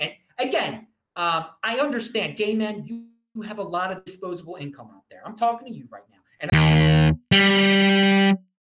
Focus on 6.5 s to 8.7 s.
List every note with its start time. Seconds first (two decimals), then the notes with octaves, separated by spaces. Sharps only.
6.53 D#2
7.32 G3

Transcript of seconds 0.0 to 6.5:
And again, um, I understand gay men. You have a lot of disposable income out there. I'm talking to you right now. And